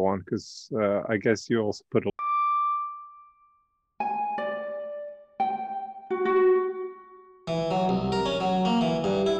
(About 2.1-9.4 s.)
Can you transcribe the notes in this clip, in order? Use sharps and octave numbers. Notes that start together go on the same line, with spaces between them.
D6
G#5
D5
G5
F#4
F#4
E3
F#3
C2
A#4
C#4
F#3
A#3
E3
G2
E4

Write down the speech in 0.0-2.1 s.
on because uh, i guess you also put a